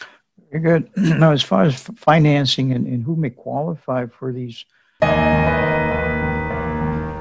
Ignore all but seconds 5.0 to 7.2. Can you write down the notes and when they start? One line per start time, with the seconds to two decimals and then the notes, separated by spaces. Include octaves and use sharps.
5.02 D#2 D#5 G#5
5.33 D#3
5.46 B4 D#5
5.61 D#2
5.91 D#2 B4
6.22 D#3
6.51 D#2
6.81 D#3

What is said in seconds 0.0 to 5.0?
very good now as far as financing and, and who may qualify for these